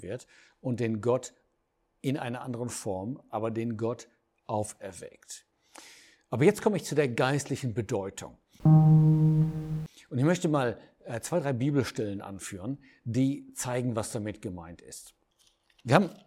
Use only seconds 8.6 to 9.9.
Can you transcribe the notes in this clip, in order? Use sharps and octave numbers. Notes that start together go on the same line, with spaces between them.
D#3